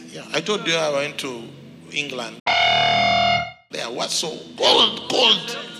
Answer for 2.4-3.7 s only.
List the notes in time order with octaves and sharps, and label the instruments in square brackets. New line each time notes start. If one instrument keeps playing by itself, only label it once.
[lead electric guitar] F5 F#5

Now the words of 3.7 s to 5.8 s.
There was so cold, cold.